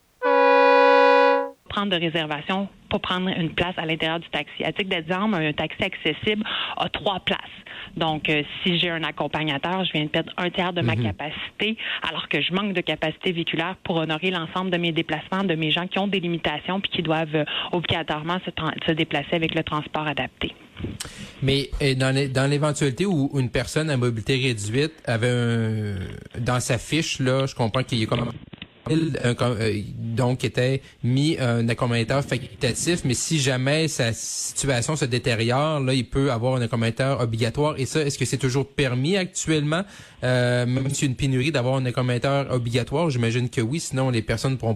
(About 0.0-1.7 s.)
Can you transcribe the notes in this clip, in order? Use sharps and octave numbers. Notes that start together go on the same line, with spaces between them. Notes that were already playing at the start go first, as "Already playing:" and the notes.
C#4 B4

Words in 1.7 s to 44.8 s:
prendre de réservation pas prendre une place à l'intérieur du taxi. À titre d'exemple, un taxi accessible a trois places. Donc, euh, si j'ai un accompagnateur, je viens de perdre un tiers de ma Mhm. capacité, alors que je manque de capacité véhiculaire pour honorer l'ensemble de mes déplacements, de mes gens qui ont des limitations puis qui doivent euh, obligatoirement se, déplacer avec le transport adapté. Mais euh, dans l'éventualité où une personne à mobilité réduite avait un dans sa fiche là, je comprends qu'il y a comme donc était mis un accompagnateur facultatif, mais si jamais sa situation se détériore, là, il peut avoir un accompagnateur obligatoire. Et ça, est-ce que c'est toujours permis actuellement, euh, même s'il y a une pénurie, d'avoir un accompagnateur obligatoire? J'imagine que oui, sinon les personnes ne pourront